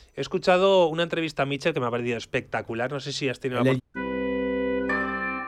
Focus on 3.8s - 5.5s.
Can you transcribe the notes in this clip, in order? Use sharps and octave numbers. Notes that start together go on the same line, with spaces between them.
C2 B4
C4 D5